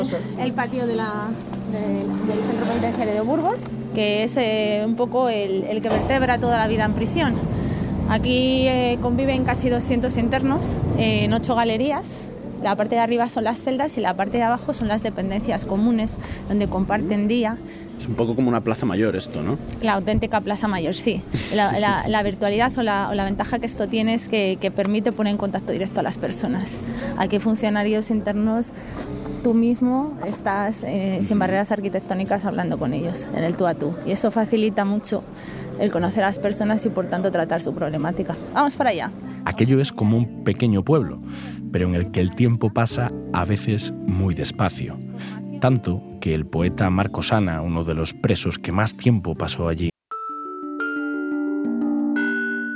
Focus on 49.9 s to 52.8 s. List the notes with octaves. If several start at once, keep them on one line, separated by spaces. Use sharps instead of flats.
A4 E6
D4
F#4
D4
A4 F6
D4
F#4
D4
G4
A#3
D4
A#3
G4 F#6
A#3
D4